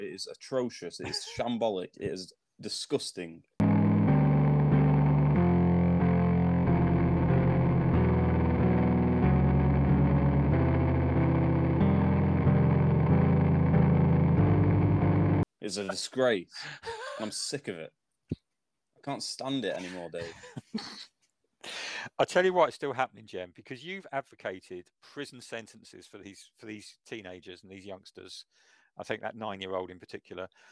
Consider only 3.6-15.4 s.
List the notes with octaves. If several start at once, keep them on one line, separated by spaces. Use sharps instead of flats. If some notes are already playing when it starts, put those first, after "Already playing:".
Already playing: G#2 E3 G#3 C#4
D2 D3 G3 C4
D2 D3 G3 C4
F2 C3 F3
F2 C3 F3
E1 E2 C3 F3
E1 E2 C3 F3
E2 B2 F#3
E2 B2 F#3
D2 C#3 F#3
D2 C#3 F#3
E2 C3 E3
E2 C3 E3
F2 C3 D#3 G3
F2 C3 D#3 G3
F2 C#3 E3 G3
F2 C#3 E3 G3
A1 G2 D3 F3
A1 G2 D3 F3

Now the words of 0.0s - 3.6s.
It is atrocious. It is shambolic. It is disgusting.